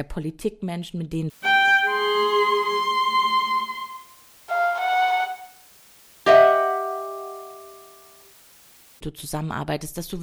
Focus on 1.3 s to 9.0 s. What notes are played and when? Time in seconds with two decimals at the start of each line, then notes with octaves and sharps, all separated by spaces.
1.44 G5
1.87 G#4 C6
2.67 C6
4.50 F5
4.80 F#5
6.26 G4 D#5 E5 F#5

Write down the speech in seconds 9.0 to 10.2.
du zusammenarbeitest, dass du